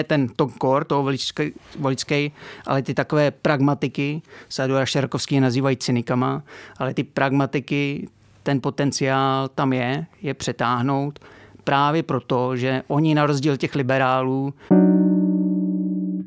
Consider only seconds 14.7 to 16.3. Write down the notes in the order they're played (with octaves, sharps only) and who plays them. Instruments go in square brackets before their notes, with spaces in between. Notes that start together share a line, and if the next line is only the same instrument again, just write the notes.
[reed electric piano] F#3 D4 D#4